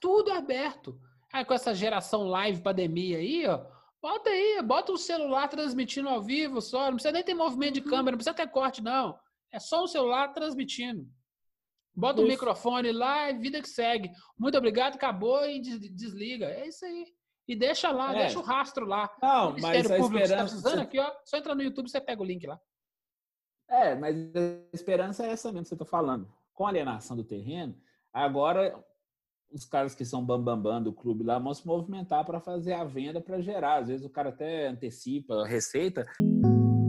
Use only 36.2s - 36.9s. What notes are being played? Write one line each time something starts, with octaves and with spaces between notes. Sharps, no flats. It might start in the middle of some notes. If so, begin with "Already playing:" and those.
Already playing: E3 G#3 B3
A2 F#4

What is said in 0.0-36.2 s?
É tudo aberto. Aí com essa geração live pandemia aí, ó, bota aí, bota o celular transmitindo ao vivo só, não precisa nem ter movimento de câmera, não precisa ter corte, não. É só um celular transmitindo. Bota o microfone lá e vida que segue. Muito obrigado, acabou e desliga. É isso aí. E deixa lá, é. deixa o rastro lá. Não, mas a Público esperança... Tá precisando aqui, ó, só entra no YouTube e você pega o link lá. É, mas a esperança é essa mesmo que você está falando com a alienação do terreno, agora os caras que são bambambam bam, bam do clube lá vão se movimentar para fazer a venda para gerar. Às vezes o cara até antecipa a receita.